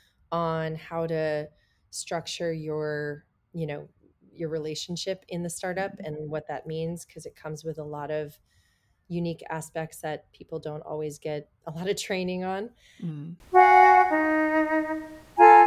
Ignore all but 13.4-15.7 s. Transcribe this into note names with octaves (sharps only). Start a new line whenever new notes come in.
F#4 F5 F#5 G#5
D#4
F4 A4 G#5 A#5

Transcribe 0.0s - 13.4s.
on how to structure your, you know, your relationship in the startup mm-hmm. and what that means because it comes with a lot of unique aspects that people don't always get a lot of training on. Mm.